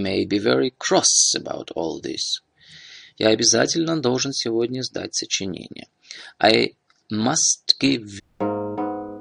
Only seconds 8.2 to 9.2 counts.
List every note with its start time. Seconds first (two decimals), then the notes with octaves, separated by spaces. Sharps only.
8.40 G#2 A#3
8.77 G#2 B3